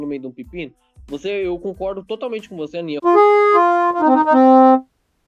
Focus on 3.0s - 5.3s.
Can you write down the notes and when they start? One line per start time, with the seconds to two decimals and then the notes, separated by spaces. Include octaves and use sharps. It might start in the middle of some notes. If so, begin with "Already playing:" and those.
3.05 F4
3.15 G#4
3.54 F4
3.94 F4
4.01 D#4
4.07 C4
4.14 D#4
4.25 D#4
4.33 C4